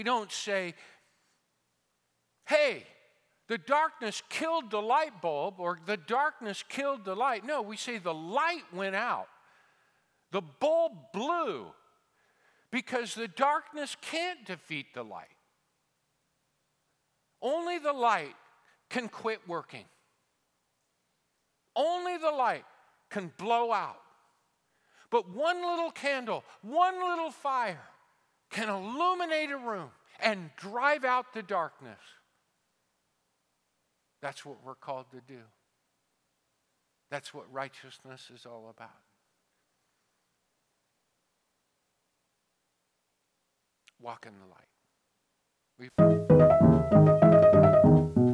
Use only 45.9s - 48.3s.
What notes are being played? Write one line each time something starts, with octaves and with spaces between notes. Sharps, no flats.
G#2 E3 D#5
E2 D#3 B4
D#5
E5
D#2 C#3 E3
G#2 D#3 D#5
D#5
G#2 E3 E5
D#5
D#5
G2 D#3 D#5
E5
D#5
E2 D#3
B2